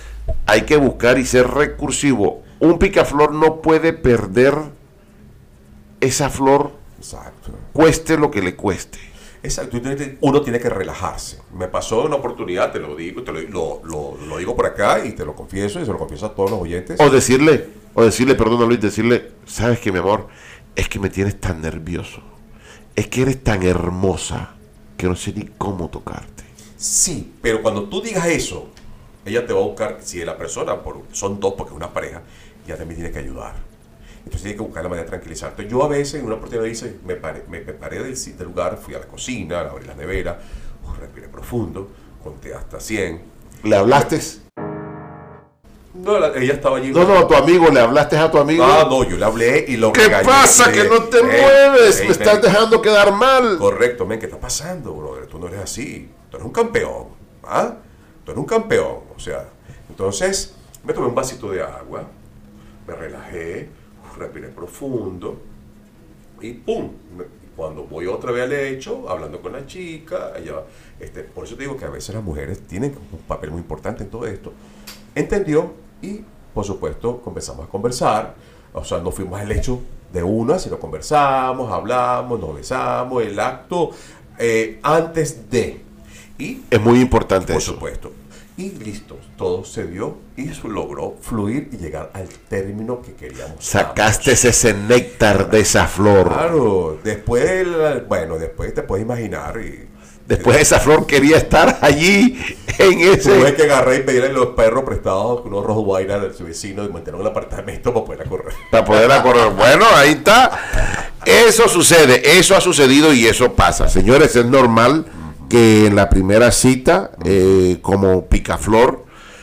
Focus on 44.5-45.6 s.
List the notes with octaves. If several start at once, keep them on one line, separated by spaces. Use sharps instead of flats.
F1 D#2 D#3 G#3